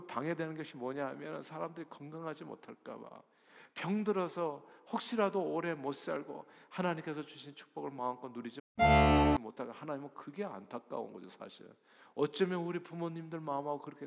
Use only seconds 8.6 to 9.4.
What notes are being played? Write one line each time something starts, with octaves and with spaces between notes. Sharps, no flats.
D2 D3 A3 F5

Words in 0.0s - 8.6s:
방해되는 것이 뭐냐 하면 사람들이 건강하지 못할까 봐 병들어서 혹시라도 오래 못 살고 하나님께서 주신 축복을 마음껏 누리지